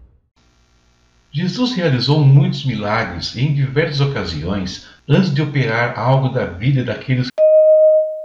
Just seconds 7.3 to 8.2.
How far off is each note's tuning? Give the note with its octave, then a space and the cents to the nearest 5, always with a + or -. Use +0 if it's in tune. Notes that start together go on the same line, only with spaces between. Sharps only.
D#5 +0